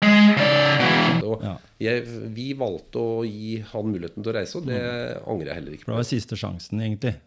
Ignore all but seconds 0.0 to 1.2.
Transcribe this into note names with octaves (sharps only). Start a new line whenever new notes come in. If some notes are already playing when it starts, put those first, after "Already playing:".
G#3
C#3 D5
B2 E3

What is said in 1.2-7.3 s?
det. Og Ja. jeg, vi valgte å gi han muligheten til å reise, og det angrer jeg heller ikke For det var siste sjansen, egentlig.